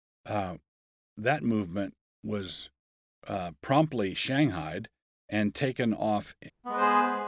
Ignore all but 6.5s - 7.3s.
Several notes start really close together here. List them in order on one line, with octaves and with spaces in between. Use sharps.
B3 G#3 B4 C5 G#4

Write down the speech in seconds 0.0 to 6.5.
uh, that movement was uh, promptly shanghaied and taken off